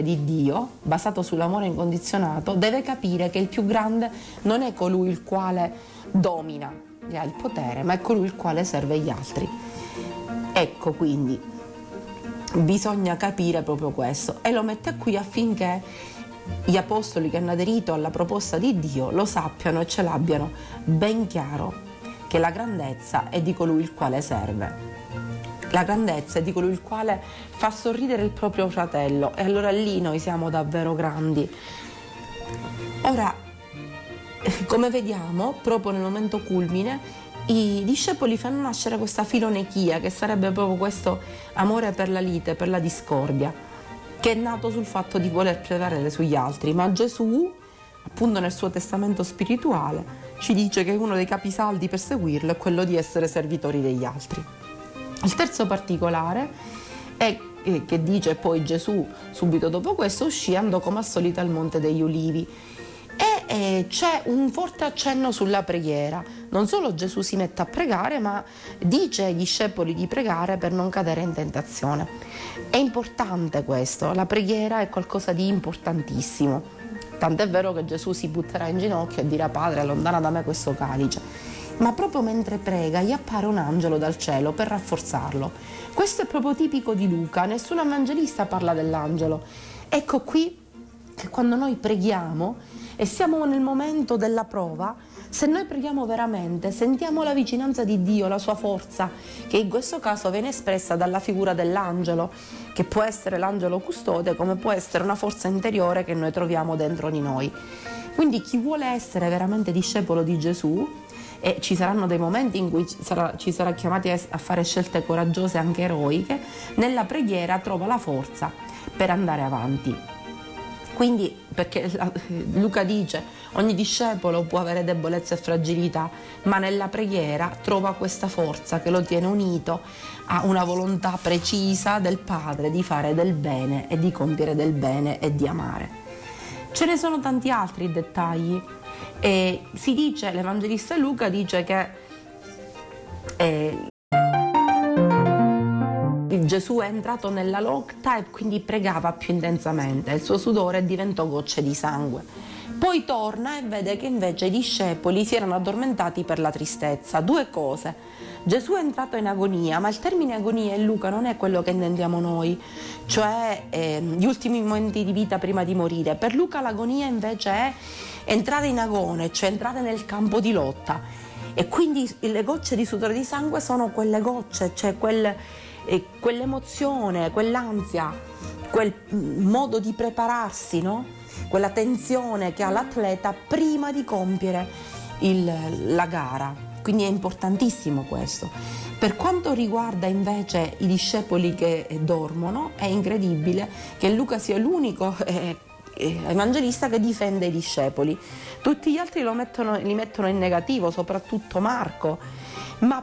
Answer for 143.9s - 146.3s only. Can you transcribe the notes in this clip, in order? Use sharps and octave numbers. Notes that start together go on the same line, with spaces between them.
D3 F5
F4 G5
D4 A#5
G5
D4
D5
F3 C5
A#4
C3
F4
A#3
A#2
C4
D3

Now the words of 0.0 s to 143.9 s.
di Dio, basato sull'amore incondizionato, deve capire che il più grande non è colui il quale domina, ha il potere, ma è colui il quale serve gli altri. Ecco quindi, bisogna capire proprio questo e lo mette qui affinché gli apostoli che hanno aderito alla proposta di Dio lo sappiano e ce l'abbiano ben chiaro che la grandezza è di colui il quale serve. La grandezza è di colui il quale fa sorridere il proprio fratello e allora lì noi siamo davvero grandi. Ora, come vediamo, proprio nel momento culmine, i discepoli fanno nascere questa filonechia, che sarebbe proprio questo amore per la lite, per la discordia, che è nato sul fatto di voler prevalere sugli altri. Ma Gesù, appunto nel suo testamento spirituale, ci dice che uno dei capisaldi per seguirlo è quello di essere servitori degli altri. Il terzo particolare è che dice poi Gesù subito dopo questo uscì andò come al solito al Monte degli Ulivi e c'è un forte accenno sulla preghiera. Non solo Gesù si mette a pregare, ma dice ai discepoli di pregare per non cadere in tentazione. È importante questo, la preghiera è qualcosa di importantissimo. Tant'è vero che Gesù si butterà in ginocchio e dirà Padre, allontana da me questo calice. Ma proprio mentre prega gli appare un angelo dal cielo per rafforzarlo. Questo è proprio tipico di Luca, nessun evangelista parla dell'angelo. Ecco qui che quando noi preghiamo e siamo nel momento della prova, Se noi preghiamo veramente, sentiamo la vicinanza di Dio, la sua forza, che in questo caso viene espressa dalla figura dell'angelo, che può essere l'angelo custode, come può essere una forza interiore che noi troviamo dentro di noi. Quindi chi vuole essere veramente discepolo di Gesù, e ci saranno dei momenti in cui ci sarà, ci sarà chiamati a fare scelte coraggiose anche eroiche, nella preghiera trova la forza per andare avanti. Quindi, perché Luca dice, ogni discepolo può avere debolezza e fragilità, ma nella preghiera trova questa forza che lo tiene unito a una volontà precisa del Padre di fare del bene e di compiere del bene e di amare. Ce ne sono tanti altri dettagli e si dice, l'Evangelista Luca dice che eh,